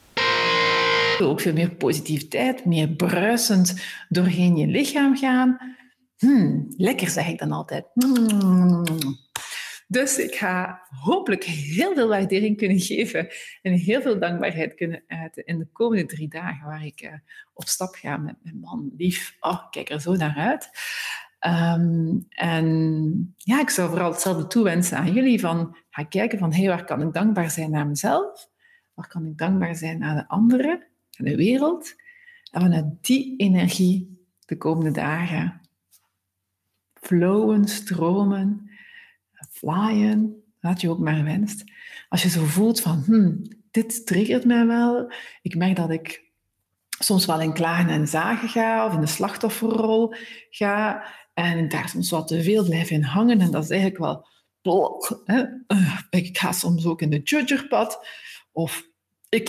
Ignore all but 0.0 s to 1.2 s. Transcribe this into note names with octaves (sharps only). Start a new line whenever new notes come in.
A#4 C5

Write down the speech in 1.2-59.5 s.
ook veel meer positiviteit, meer bruisend doorheen je lichaam gaan. Hmm, lekker zeg ik dan altijd. Dus ik ga hopelijk heel veel waardering kunnen geven en heel veel dankbaarheid kunnen uiten in de komende drie dagen waar ik uh, op stap ga met mijn man lief. Oh, kijk er zo naar uit. Um, en ja, ik zou vooral hetzelfde toewensen aan jullie van ga kijken van hey, waar kan ik dankbaar zijn naar mezelf? Waar kan ik dankbaar zijn aan de anderen, aan de wereld? En vanuit die energie de komende dagen flowen, stromen, flyen, wat je ook maar wenst. Als je zo voelt van, hmm, dit triggert mij wel. Ik merk dat ik soms wel in klagen en zagen ga of in de slachtofferrol ga en daar soms wat te veel blijf in hangen en dat is eigenlijk wel Hè? Ik ga soms ook in de judgerpad. Of ik